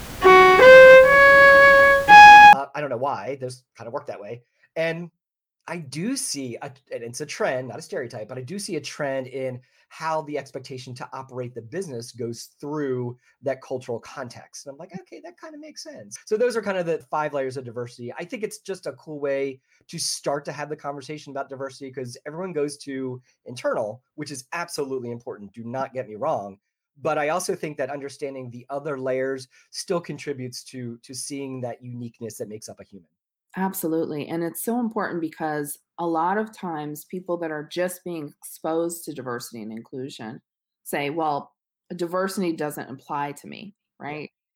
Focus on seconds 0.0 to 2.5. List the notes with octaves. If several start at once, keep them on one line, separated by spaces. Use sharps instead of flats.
F#4
C5
C#5
G#5